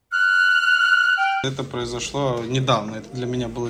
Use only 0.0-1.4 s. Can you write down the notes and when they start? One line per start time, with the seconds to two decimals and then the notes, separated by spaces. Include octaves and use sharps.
0.12 F6 F#6
1.17 G5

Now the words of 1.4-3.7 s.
это произошло недавно. Это для меня было